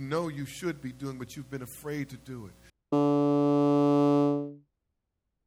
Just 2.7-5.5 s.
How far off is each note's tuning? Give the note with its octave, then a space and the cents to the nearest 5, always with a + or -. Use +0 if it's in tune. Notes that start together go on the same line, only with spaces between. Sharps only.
D3 -30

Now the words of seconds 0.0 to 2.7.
know you should be doing, but you've been afraid to do it.